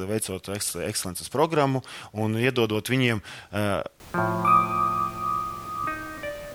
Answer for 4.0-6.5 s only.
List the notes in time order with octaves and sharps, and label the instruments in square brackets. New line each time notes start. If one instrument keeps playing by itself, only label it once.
[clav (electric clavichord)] A2 F3
[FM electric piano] D6 D#6
[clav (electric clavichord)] D#4
D5